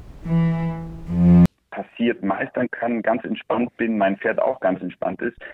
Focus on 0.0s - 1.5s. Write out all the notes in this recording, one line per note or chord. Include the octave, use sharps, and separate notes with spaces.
E3
F2 F3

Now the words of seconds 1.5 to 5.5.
passiert, meistern kann, ganz entspannt bin, mein Pferd auch ganz entspannt ist.